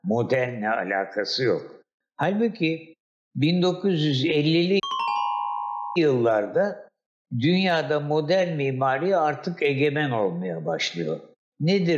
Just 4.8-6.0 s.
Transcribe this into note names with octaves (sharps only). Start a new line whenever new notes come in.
C#6
C6
A#5
G#5
B5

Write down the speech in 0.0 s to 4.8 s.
Modernle alakası yok. Halbuki 1950'li